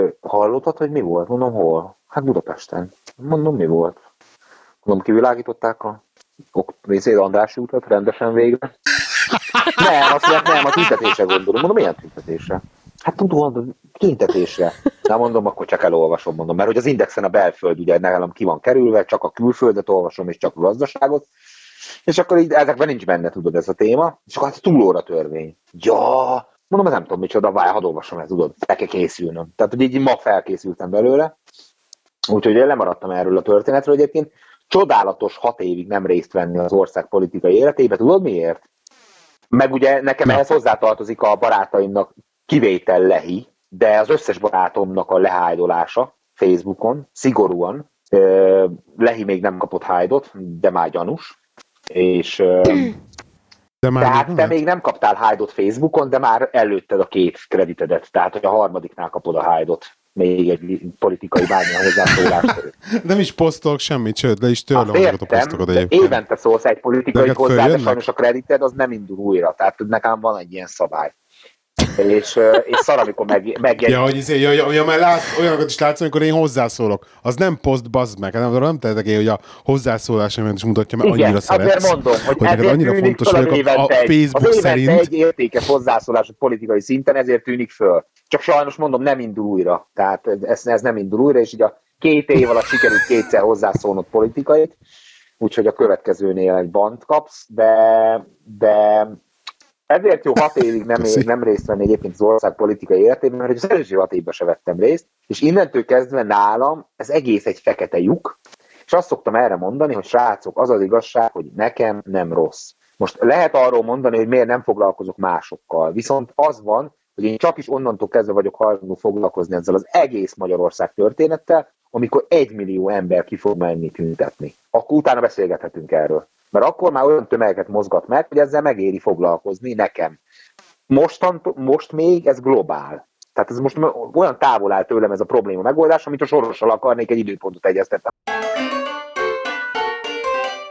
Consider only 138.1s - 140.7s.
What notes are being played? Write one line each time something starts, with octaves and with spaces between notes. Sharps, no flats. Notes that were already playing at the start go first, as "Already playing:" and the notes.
A3 G#5
E5
C4 D#4 D5
C#5
D4 D5
F#4 A4 C5
D4 B4
F#4 A4 A#4
D4 A#4
C5
G4
D5